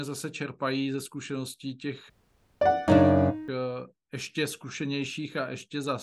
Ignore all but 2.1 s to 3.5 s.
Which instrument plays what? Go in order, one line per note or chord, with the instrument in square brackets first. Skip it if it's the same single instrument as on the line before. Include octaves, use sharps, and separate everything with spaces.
[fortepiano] D5 F#5
[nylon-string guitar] F#2 C#3 D4 [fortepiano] D#4